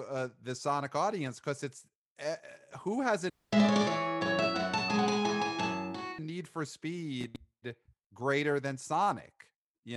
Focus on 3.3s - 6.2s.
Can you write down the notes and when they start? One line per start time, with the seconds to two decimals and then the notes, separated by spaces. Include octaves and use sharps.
3.52 G#3 E5
3.60 D5
3.68 C#5
3.76 D5
3.87 E3 C#5
4.21 F#2 C#5
4.39 E5
4.56 F#2 F#5
4.73 A5
4.90 G#3 G#5
4.99 F#5
5.08 G#5
5.25 E3 G#5
5.41 G#5
5.59 F#2 A5
5.94 F#4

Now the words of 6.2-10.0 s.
need for speed greater than Sonic? You